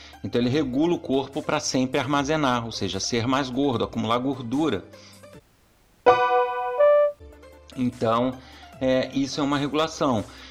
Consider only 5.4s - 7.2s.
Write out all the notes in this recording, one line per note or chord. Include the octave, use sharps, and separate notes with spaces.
B4 F#5 D6
D5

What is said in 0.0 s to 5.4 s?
Então ele regula o corpo para sempre armazenar, ou seja, ser mais gordo, acumular gordura.